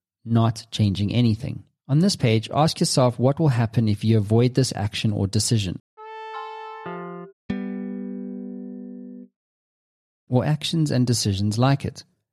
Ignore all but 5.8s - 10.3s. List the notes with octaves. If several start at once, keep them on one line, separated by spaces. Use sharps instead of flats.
A4
G#5 C6 E6
F3 G4
G3 B3